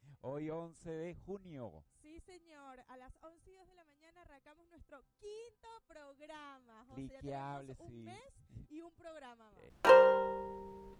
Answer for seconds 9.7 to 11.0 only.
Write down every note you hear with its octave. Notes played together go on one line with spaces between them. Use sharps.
G3 A#4 C5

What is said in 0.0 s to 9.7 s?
Hoy 11 de junio. Sí, señor. A las 11 y 2 de la mañana arrancamos nuestro quinto programa. José, Cliqueable, sí. un mes y un programa más.